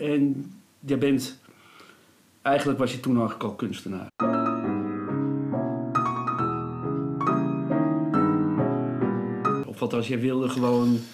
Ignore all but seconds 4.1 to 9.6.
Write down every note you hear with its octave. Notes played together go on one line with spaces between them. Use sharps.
A#2 A#3 C#4 E4 D#6
E6
D#6
G#2 G3 B3
C#3 G#3 D#4
B2 A#3 C#4 E4
B2 A#3 E4 D#6
C#6
C#6
D#6
E2 B2 G#3 E6
C#3 E3 G#3
C#6
C#3 E3 G3 A#3 E4 D#6
D#3 A#3 C#4 E4
G2 D#3 G#3 B3 D#4 E6
B2 G#3 C#4 E4
A#2 G3 B3
C#3 G#3 D#6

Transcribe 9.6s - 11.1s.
Of wat als je wilde gewoon...